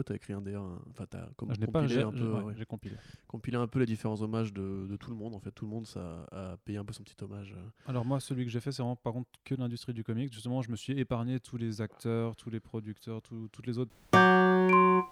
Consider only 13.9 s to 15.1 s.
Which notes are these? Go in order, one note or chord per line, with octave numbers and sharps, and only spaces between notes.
F#3 D6 G6
C6 D7